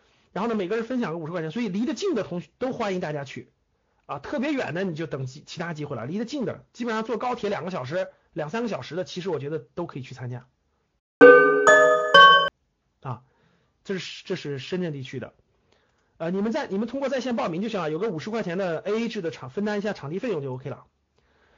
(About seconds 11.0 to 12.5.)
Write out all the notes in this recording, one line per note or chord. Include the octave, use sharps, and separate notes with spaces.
C#4 G#4 B4
D#5 D#6
C#5 C#6